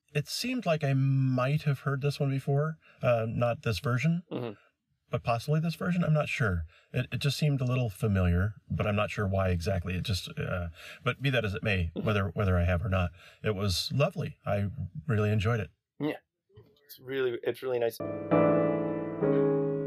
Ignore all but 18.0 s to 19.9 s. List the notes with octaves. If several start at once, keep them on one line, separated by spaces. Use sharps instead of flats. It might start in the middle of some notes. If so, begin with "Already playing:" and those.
Already playing: G#2 E3 A3 D4 D5 E5
G#2 E3 A3 D4 D5 E5
D#3 G#3 C#4